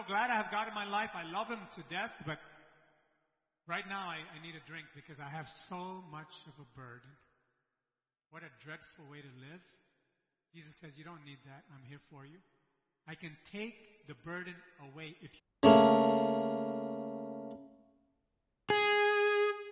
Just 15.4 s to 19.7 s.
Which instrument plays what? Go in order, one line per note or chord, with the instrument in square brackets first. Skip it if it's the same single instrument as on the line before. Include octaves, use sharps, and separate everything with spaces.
[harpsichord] C#3 A3 A#3
[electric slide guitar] G#4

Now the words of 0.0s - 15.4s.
glad I have God in my life. I love Him to death, but right now I, I need a drink because I have so much of a burden. What a dreadful way to live. Jesus says, You don't need that. I'm here for you. I can take the burden away if